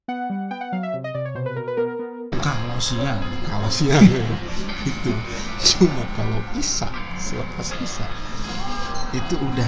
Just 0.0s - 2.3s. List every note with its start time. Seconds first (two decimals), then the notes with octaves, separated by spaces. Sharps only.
0.08 B3 F#5
0.30 G3
0.51 B3 G5
0.61 F#5
0.72 F#3 F5
0.83 E5
0.94 C3
1.04 D#5
1.14 C3 D5
1.25 C#5
1.35 B2 C5
1.46 B4
1.56 B2 A#4
1.68 B4
1.77 B3 A#4
1.99 B3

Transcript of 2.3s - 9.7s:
enak Kalau siang. kalau siang itu cuma kalau isa selepas isa itu udah